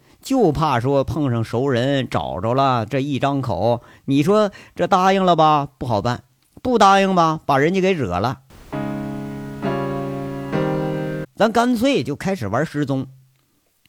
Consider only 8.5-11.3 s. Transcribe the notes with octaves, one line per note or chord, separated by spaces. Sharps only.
C#3 G#3 D#4
C#3 G3 C#4 F4
D#3 G3 C4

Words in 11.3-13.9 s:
咱干脆就开始玩失踪。